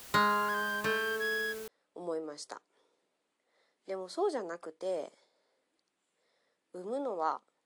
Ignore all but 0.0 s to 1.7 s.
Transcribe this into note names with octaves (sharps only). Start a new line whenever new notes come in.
G#3 F6
G#6
G6
A3 G6
G#6